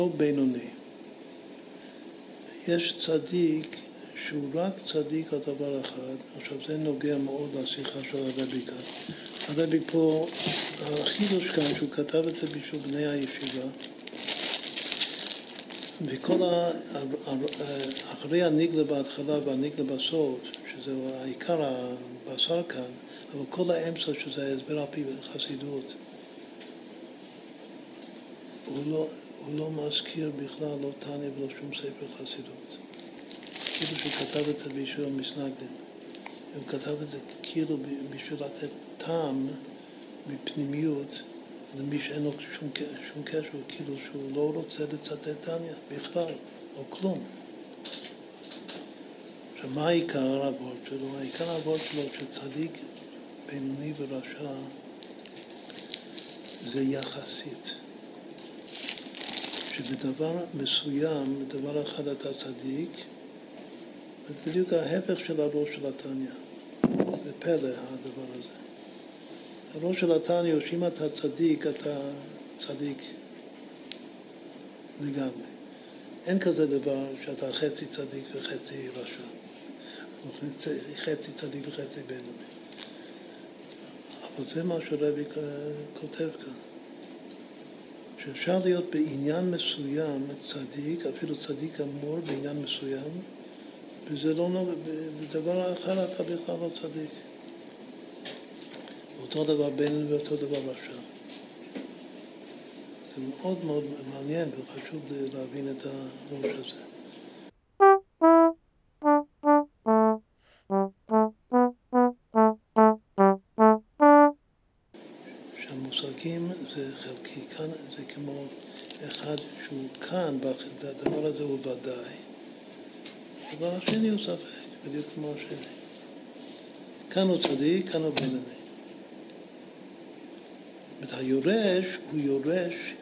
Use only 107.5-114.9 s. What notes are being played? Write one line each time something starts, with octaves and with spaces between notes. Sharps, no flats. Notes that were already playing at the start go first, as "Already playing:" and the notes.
G4
E4
D4
D4
A3
G3
A3
B3
B3
A3
A3
G3
A3
D4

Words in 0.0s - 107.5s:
לא בינוני. יש צדיק שהוא רק צדיק על דבר אחד, עכשיו זה נוגע מאוד לשיחה של הרבי כאן. הרבי פה, החידוש כאן, שהוא כתב את זה בשביל בני הישיבה, וכל ה... אחרי הניגלה בהתחלה והניגלה בסוף, שזה העיקר הבשר כאן, אבל כל האמצע שזה ההסבר על פי חסידות, הוא לא, הוא לא מזכיר בכלל לא תניא ולא שום ספר חסידות. כאילו שהוא כתב את זה בשביל המסנגדים. הוא כתב את זה כאילו בשביל לתת טעם מפנימיות למי שאין לו שום, שום קשר, כאילו שהוא לא רוצה לצטט טניה בכלל, או כלום. עכשיו, מה העיקר העבוד שלו? העיקר העבוד שלו שצדיק בינוני ורשע זה יחסית. שבדבר מסוים, בדבר אחד אתה צדיק, זה בדיוק ההפך של הראש של התניא. פלא הדבר הזה. הראש של התניא שאם אתה צדיק, אתה צדיק לגמרי. אין כזה דבר שאתה חצי צדיק וחצי רשע. חצי צדיק וחצי בינוני. אבל זה מה שרבי כותב כאן. שאפשר להיות בעניין מסוים צדיק, אפילו צדיק אמור בעניין מסוים, וזה לא נוגע, בדבר אחר אתה בכלל לא צדיק. אותו דבר בין ואותו דבר רשע. זה מאוד מאוד מעניין וחשוב להבין את הראש הזה.